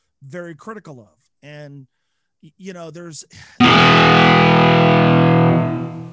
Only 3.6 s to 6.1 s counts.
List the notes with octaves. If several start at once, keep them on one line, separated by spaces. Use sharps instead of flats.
B2 E3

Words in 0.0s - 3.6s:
very critical of. And you know there's